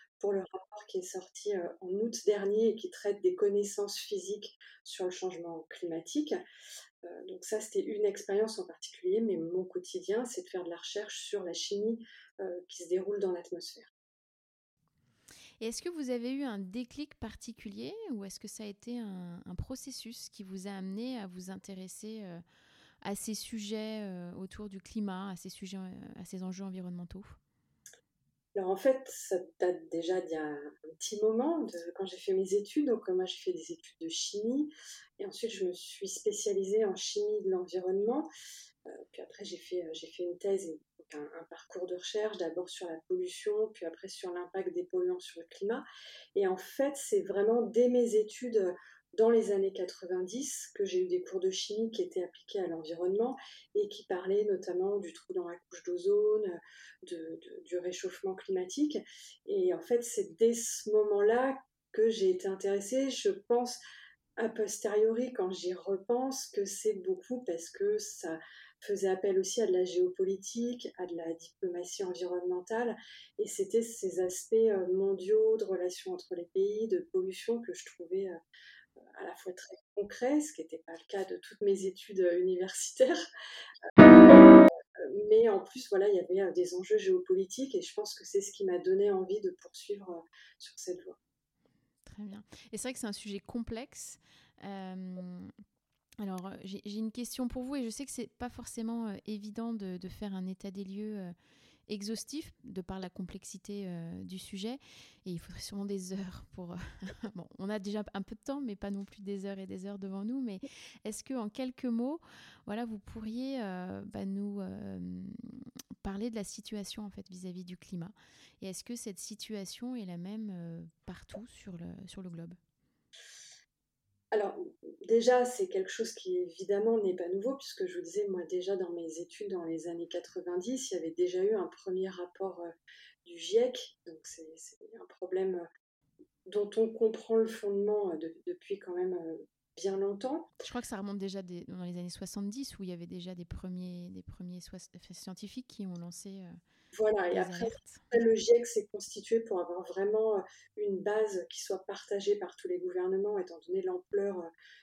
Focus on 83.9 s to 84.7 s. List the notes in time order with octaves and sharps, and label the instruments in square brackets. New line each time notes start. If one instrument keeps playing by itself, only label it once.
[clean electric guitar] G3 B3 E4 [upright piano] D#4
[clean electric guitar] G3 B3 E4 [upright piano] C#4